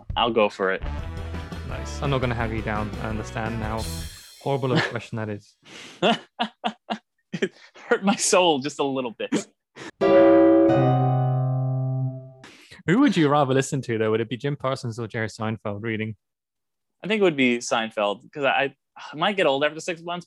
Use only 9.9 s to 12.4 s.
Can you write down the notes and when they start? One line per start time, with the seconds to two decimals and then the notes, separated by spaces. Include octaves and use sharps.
10.01 E4 G4 C#5 E5 F5
10.68 C3 D#5 F#5